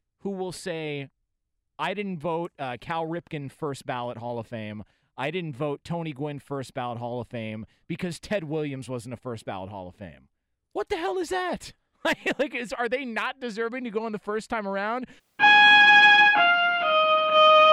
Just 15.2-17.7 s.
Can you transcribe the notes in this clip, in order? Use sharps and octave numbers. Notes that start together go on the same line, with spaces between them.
G#5
F5
D#5
D#5